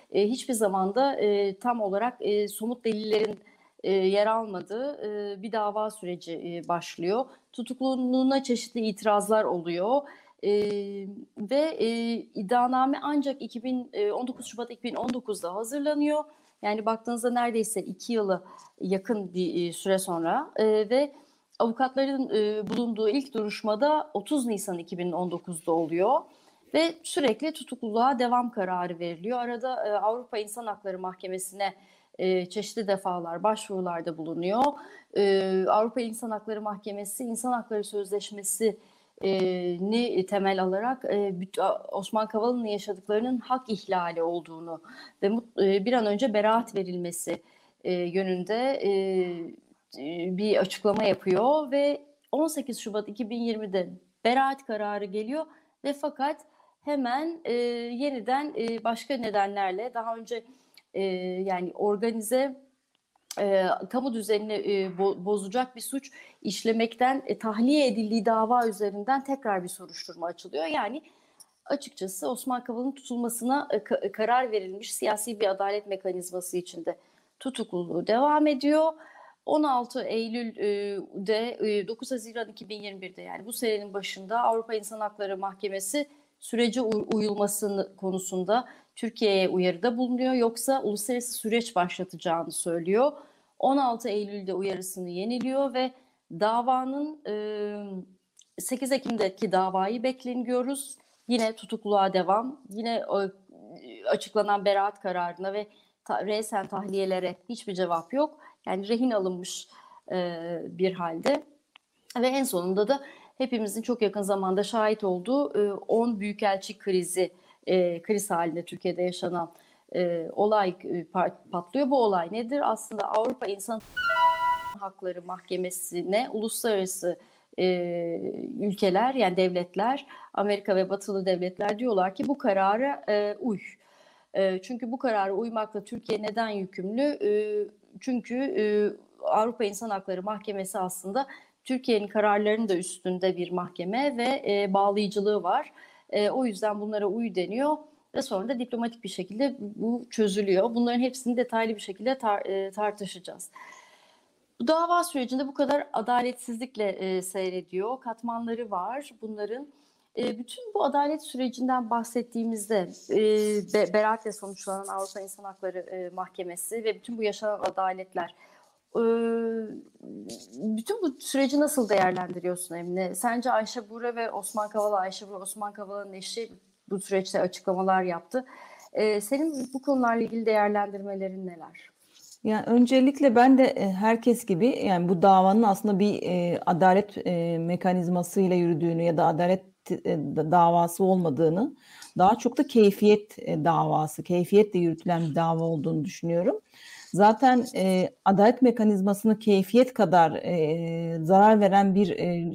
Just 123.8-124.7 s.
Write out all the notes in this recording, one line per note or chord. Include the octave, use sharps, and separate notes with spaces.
F#6
F6
E5
B5